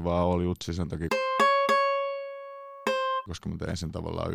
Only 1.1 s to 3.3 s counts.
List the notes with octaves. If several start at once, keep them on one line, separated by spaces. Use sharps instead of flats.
C5
C#5
C#5
C5